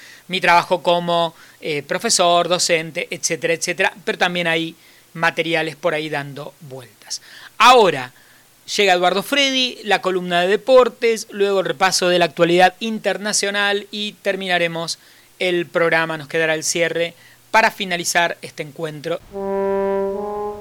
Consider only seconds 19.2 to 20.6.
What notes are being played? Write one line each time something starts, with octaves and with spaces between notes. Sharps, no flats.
G3
G#3